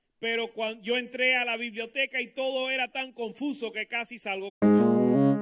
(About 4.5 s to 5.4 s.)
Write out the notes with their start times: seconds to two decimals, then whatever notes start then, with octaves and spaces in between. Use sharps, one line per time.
4.62 G#2 G#3
4.79 A#2
4.98 B2
5.15 C#3